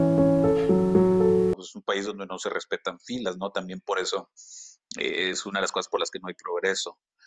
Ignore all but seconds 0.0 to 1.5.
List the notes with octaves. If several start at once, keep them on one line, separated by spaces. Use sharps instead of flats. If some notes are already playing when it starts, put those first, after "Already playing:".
Already playing: E3 C#4
C#4
A4
F#3
F#3
A4